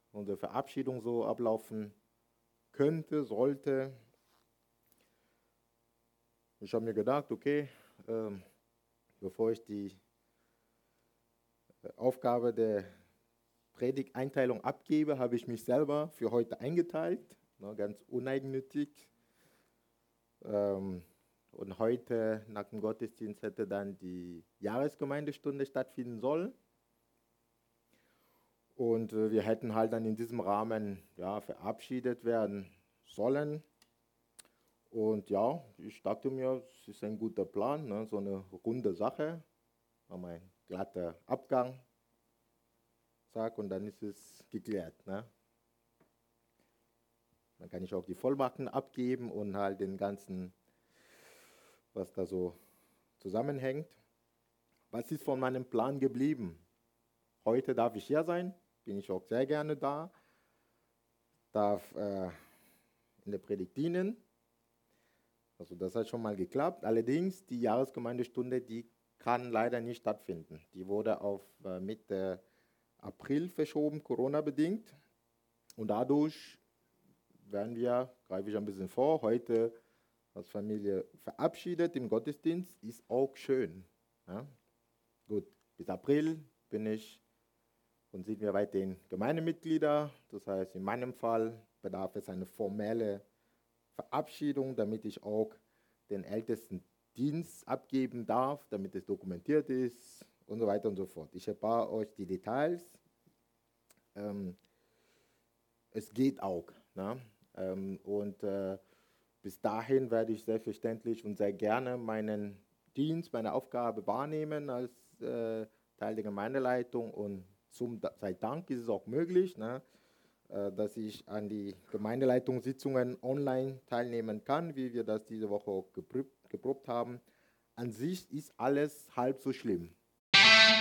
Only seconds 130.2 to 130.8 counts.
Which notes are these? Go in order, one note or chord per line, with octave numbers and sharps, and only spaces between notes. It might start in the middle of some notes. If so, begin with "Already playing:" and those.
G3
A3